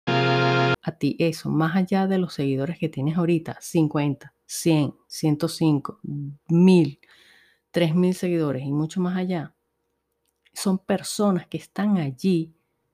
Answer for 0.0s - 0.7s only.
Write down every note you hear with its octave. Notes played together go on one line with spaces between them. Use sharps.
C3 F3 A#3 F4 G#4